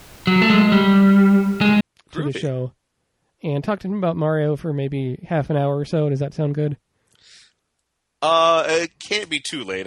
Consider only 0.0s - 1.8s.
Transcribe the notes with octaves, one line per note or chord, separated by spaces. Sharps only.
F#3
A3
G#3
G3
G#3